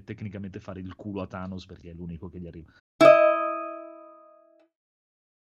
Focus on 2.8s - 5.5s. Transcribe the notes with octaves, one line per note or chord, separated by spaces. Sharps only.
E4 D#5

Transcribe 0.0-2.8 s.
tecnicamente fare il culo a Thanos perché è l'unico che gli arriva.